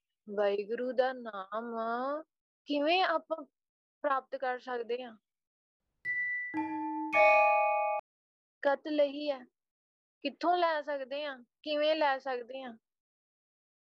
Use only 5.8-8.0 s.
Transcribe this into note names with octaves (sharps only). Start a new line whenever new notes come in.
B6
D#4 A5
D#5 E5 G#5 D6 C#7 D#7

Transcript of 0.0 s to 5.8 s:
ਵਾਹਿਗੁਰੂ ਦਾ ਨਾਮ ਕਿਵੇਂ ਆਪਾਂ ਪ੍ਰਾਪਤ ਕਰ ਸਕਦੇ ਹਾਂ?